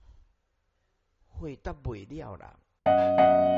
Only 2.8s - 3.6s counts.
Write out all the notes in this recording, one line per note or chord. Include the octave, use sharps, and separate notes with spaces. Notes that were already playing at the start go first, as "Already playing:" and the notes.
F#2 D#5 F#5
F#2 D#5 F#5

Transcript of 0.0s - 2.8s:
会答不了了